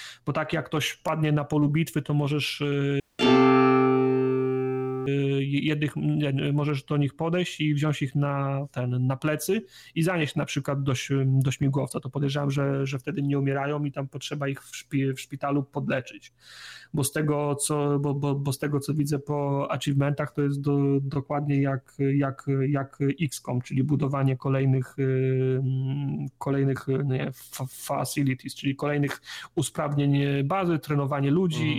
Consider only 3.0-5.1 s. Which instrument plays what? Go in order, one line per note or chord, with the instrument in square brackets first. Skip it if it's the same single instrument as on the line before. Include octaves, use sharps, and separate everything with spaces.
[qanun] C3 A4 F5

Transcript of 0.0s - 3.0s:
Bo tak jak ktoś padnie na polu bitwy, to możesz e,